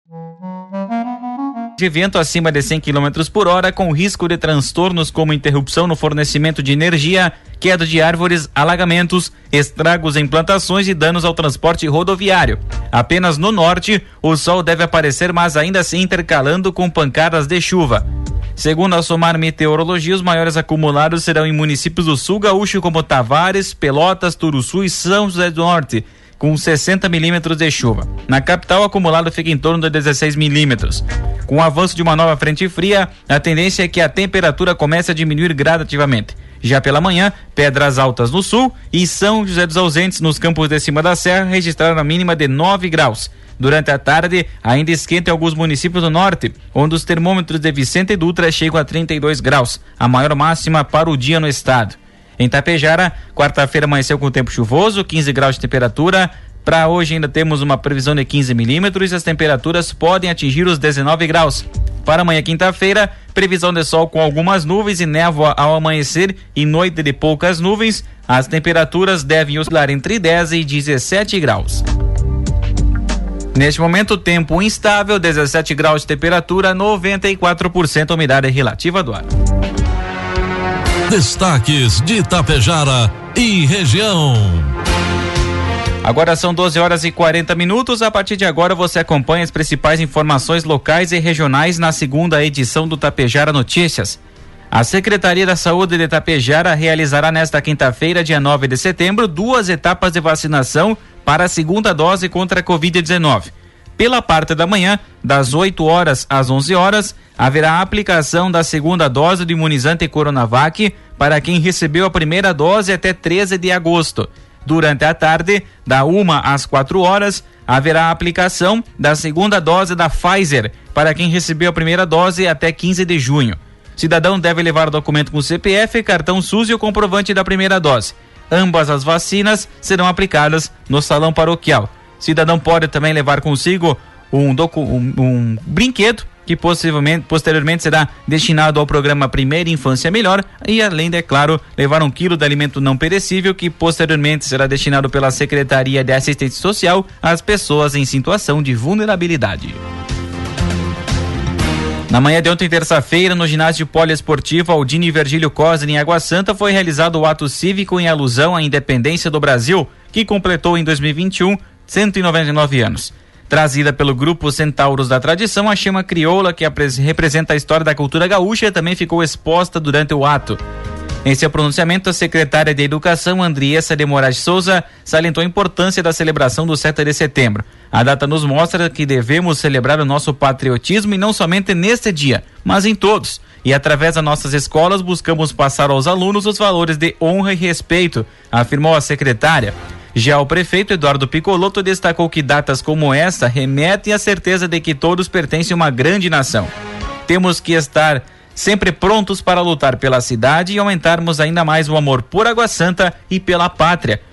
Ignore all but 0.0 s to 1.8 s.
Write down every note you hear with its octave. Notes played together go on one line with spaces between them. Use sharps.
E3
F#3
G3
A#3
B3
B3
C#4
A#3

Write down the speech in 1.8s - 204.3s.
de vento acima de 100 km por hora, com risco de transtornos como interrupção no fornecimento de energia, queda de árvores, alagamentos, estragos em plantações e danos ao transporte rodoviário. Apenas no norte, o sol deve aparecer, mas ainda assim intercalando com pancadas de chuva. Segundo a Somar Meteorologia, os maiores acumulados serão em municípios do sul gaúcho como Tavares, Pelotas, Turuçu e São José do Norte, com 60 milímetros de chuva. Na capital, o acumulado fica em torno de 16 milímetros. Com o avanço de uma nova frente fria, a tendência é que a temperatura comece a diminuir gradativamente. Já pela manhã, Pedras Altas no sul e São José dos Ausentes nos campos de cima da serra registraram a mínima de 9 graus. Durante a tarde, ainda esquenta em alguns municípios do norte, onde os termômetros de Vicente Dutra chegam a 32 graus, a maior máxima para o dia no estado. Em Tapejara, quarta-feira amanheceu com tempo chuvoso, 15 graus de temperatura. Para hoje ainda temos uma previsão de 15 milímetros e as temperaturas podem atingir os 19 graus. Para amanhã, quinta-feira, previsão de sol com algumas nuvens e névoa ao amanhecer e noite de poucas nuvens. As temperaturas devem oscilar entre 10 e 17 graus. Neste momento, tempo instável, 17 graus de temperatura, 94% umidade relativa do ar. Destaques de Itapejara e região. Agora são 12 horas e 40 minutos. A partir de agora você acompanha as principais informações locais e regionais na segunda edição do Tapejara Notícias. A Secretaria da Saúde de Tapejara realizará nesta quinta-feira, dia 9 de setembro, duas etapas de vacinação para a segunda dose contra a Covid-19. Pela parte da manhã, das 8 horas às 11 horas, haverá a aplicação da segunda dose do imunizante Coronavac para quem recebeu a primeira dose até 13 de agosto. Durante a tarde, da 1 às 4 horas, haverá a aplicação da segunda dose da Pfizer para quem recebeu a primeira dose até 15 de junho. Cidadão deve levar documento com CPF, cartão SUS e o comprovante da primeira dose. Ambas as vacinas serão aplicadas no salão paroquial. Cidadão pode também levar consigo um, um, um brinquedo que possivelmente, posteriormente será destinado ao programa Primeira Infância Melhor e além é claro, levar um quilo de alimento não perecível que posteriormente será destinado pela Secretaria de Assistência Social às pessoas em situação de vulnerabilidade. Na manhã de ontem, terça-feira, no ginásio poliesportivo Aldine Virgílio Costa, em Água Santa, foi realizado o ato cívico em alusão à independência do Brasil, que completou em 2021 199 anos. Trazida pelo grupo Centauros da Tradição, a chama crioula, que representa a história da cultura gaúcha, também ficou exposta durante o ato. Em seu pronunciamento, a secretária de Educação, Andriessa de Moraes Souza, salientou a importância da celebração do 7 de setembro. A data nos mostra que devemos celebrar o nosso patriotismo e não somente neste dia, mas em todos. E através das nossas escolas buscamos passar aos alunos os valores de honra e respeito, afirmou a secretária. Já o prefeito Eduardo Picoloto destacou que datas como esta remetem à certeza de que todos pertencem a uma grande nação. Temos que estar sempre prontos para lutar pela cidade e aumentarmos ainda mais o amor por Água Santa e pela pátria,